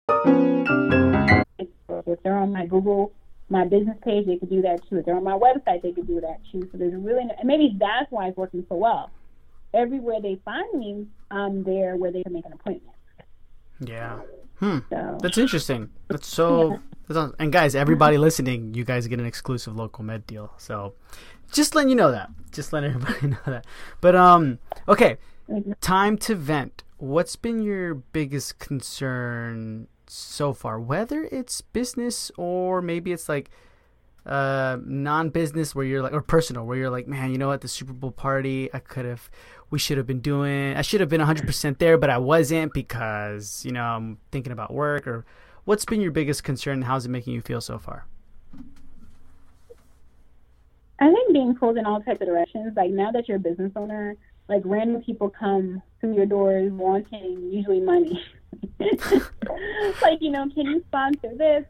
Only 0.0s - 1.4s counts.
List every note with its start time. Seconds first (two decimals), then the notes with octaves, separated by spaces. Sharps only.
0.09 A#4 D5 D#6
0.24 F3 B3 C#4
0.66 C3 D4 F6 E7
0.89 F#1 C3 C4 G#6 E7
1.13 C#2
1.28 A1 G#2 B2 F#5 B6 C7